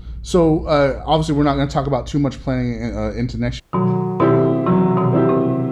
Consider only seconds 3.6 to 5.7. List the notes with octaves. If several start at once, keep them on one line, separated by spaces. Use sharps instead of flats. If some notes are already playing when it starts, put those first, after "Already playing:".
B2 D#3 F#3
B2 D#3 C4 E4 G4
C3 E3 F#3
B2 D#3
C4 E4 G4
C3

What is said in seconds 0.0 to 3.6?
So uh, obviously, we're not going to talk about too much planning uh, into next